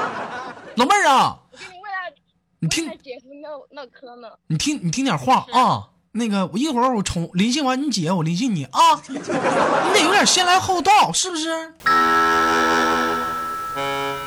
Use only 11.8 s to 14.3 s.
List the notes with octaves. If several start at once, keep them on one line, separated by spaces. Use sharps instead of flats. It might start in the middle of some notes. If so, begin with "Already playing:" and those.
E2 E6 G#6 A#6
C#3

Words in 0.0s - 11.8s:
老妹儿啊，你听姐夫唠唠嗑呢。你听你听点话啊。那个，我一会儿我重联系完你姐，我联系你啊。你得有点先来后到，是不是？